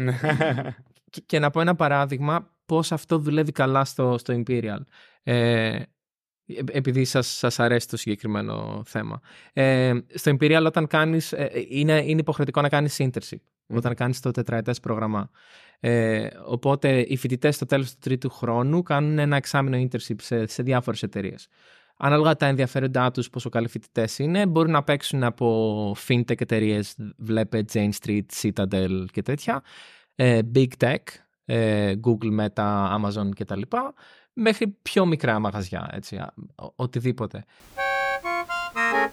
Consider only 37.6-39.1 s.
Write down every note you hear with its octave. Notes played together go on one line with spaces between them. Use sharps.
C#5 G5
F4 C#6
F5 C6 F6
A#3 A#4 C6 D#6 E6
A3 C#4 G#4 A#4 G#5